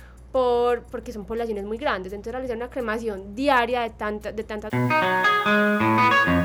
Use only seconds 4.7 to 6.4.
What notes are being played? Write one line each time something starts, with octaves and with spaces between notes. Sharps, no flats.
B2
D#4
F#3
G#4
G#3
A2
B3
C#5
F2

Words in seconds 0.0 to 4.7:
por, porque son poblaciones muy grandes, entonces realizar una cremación diaria de, tanta, de tantas